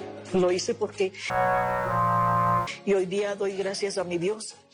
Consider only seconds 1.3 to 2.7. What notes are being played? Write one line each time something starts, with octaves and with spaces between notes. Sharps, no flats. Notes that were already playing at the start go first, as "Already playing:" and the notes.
Already playing: B2 F#3 C#5
A#2 F3